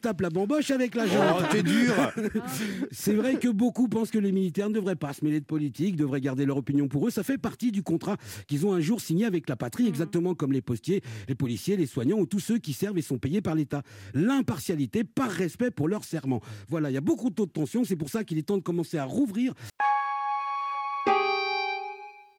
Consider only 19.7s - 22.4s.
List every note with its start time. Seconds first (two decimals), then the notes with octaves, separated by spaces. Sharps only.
19.80 G#5 C#6
21.07 G4 G#4 G5